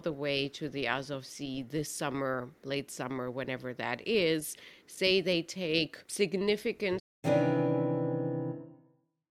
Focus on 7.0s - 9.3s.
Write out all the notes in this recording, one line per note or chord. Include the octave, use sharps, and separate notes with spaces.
C3 D#3 E3 C#4 D4 B4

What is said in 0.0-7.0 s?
the way to the Azov Sea this summer, late summer, whenever that is. Say they take significant